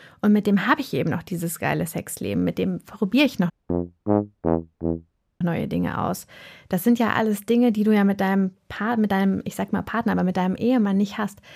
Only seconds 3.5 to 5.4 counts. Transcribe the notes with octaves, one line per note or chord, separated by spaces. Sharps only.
F2
G#2
E2
E2